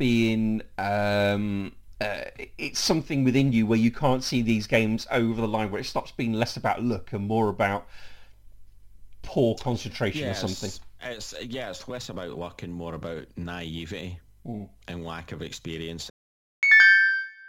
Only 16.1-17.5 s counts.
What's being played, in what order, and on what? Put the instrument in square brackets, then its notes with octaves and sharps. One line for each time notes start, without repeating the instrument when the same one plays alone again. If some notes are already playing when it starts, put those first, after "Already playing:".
[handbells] C#7
A6
G6